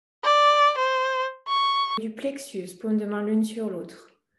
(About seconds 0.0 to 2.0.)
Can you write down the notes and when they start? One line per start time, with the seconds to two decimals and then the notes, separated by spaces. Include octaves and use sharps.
0.24 D5
0.78 C5
1.48 C#6